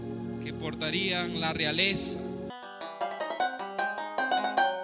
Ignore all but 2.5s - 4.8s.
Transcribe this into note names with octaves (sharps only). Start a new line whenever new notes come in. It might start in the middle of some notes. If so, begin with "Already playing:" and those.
Already playing: B3
G3
E3
G3 F5
E5
D#4 D#5
E5
C4 F#5
G3
G#3 G5
D#4
C4 G5
F#5
G#3
F#5
F#3 G5